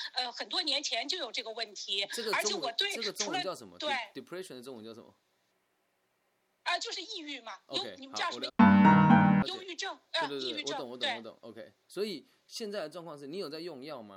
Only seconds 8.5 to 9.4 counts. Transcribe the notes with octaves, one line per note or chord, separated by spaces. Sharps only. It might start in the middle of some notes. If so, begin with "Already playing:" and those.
G2 A5
D#3 A#5
G2 G5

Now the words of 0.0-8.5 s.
呃很多年前就有这个问题。这个而且我对这个中文叫什么？对，depression 的中文叫什么？啊，就是抑郁嘛。OK，你们叫什么？